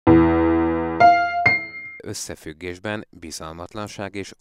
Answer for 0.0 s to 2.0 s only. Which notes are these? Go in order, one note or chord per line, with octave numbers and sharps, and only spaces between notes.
E2
F5
C7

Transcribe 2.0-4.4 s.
összefüggésben bizalmatlanság és